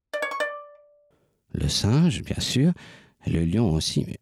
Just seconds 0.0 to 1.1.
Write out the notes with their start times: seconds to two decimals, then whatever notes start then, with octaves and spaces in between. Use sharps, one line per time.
0.13 D5
0.22 C#5
0.31 C#6
0.40 D5